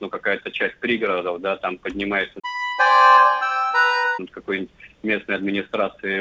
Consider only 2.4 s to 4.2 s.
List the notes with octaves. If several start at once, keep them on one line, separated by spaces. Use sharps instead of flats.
B5
C5 D5 G5 G#5
G5 E6
B4 A#5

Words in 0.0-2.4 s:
но какая-то часть пригородов, да, там поднимается